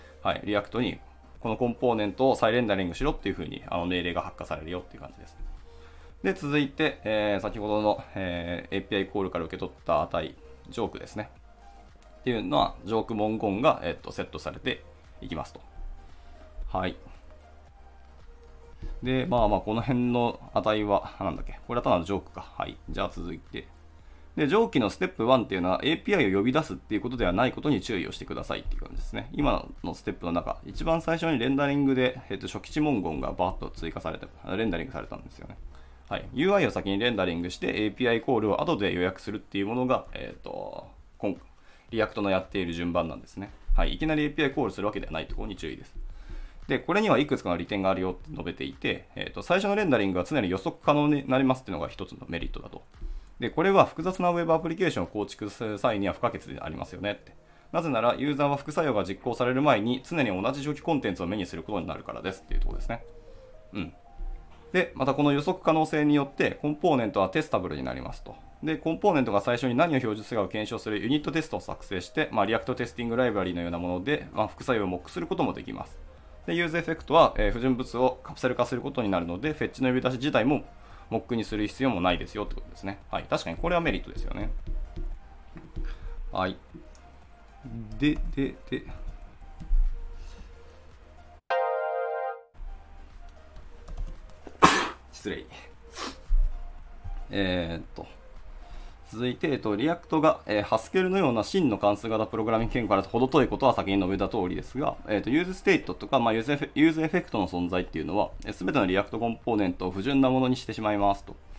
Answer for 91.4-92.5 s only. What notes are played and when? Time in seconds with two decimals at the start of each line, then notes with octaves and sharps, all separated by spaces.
91.50 A#4 C5 D#5 F5 G5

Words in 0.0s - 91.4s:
はい、 React に このコンポーネントを再レンダリングしろっていうふうにあの命令が発火されるよっていう感じです。で、続いて、えー、先ほどの、えー、API コールから受け取った値、ジョークですね。っていうのは、ジョーク文言が、えっと、セットされていきますと。はい。で、まあまあ、この辺の値は、なんだっけ、これはただのジョークか。はい。じゃあ続いて。で、上記のステップ1っていうのは API を呼び出すっていうことではないことに注意をしてくださいっていう感じですね。今のステップの中、一番最初にレンダリングで、えっと初期値文言がバーッと追加されて、レンダリングされたんですよね。はい。UI を先にレンダリングして API コールを後で予約するっていうものが、えっ、ー、と、React のやっている順番なんですね。はい。いきなり API コールするわけではないところに注意です。で、これにはいくつかの利点があるよって述べていて、えっ、ー、と、最初のレンダリングは常に予測可能になりますっていうのが一つのメリットだと。で、これは複雑な Web アプリケーションを構築する際には不可欠でありますよねって。なぜなら、ユーザーは副作用が実行される前に常に同じ初期コンテンツを目にすることになるからですっていうところですね。うん。で、またこの予測可能性によって、コンポーネントは testable になりますと。で、コンポーネントが最初に何を表示するかを検証するユニットテストを作成して、まあ、 React Testing Library のようなもので、まあ、副作用をモックすることもできます。で、 useEffect は、え、不純物をカプセル化することになるので、 fetch の呼び出し自体も モックにする必要もないですよってことですね。はい。確かにこれはメリットですよね。はい。で、で、で、